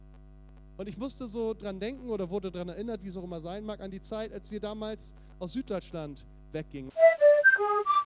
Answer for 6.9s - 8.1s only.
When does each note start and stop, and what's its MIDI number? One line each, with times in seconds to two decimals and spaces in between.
6.97 7.12 76
7.19 7.38 74
7.44 7.54 91
7.58 7.79 68
7.85 7.96 86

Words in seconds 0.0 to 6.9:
Und ich musste so dran denken oder wurde daran erinnert, wie es auch immer sein mag, an die Zeit, als wir damals aus Süddeutschland weggingen.